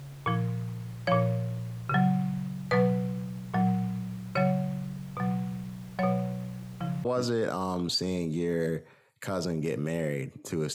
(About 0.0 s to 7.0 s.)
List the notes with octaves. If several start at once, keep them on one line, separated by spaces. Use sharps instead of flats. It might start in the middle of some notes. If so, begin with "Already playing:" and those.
Already playing: C#3
A#2 F3
A#2 F3 C#5
C#3 F#3
B2 F#3 B4
A#2 F#3
C#3 F#3 C#5
B2 F#3
B2 F#3 C#5
C#3 F3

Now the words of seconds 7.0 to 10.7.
was it um, seeing your cousin get married to his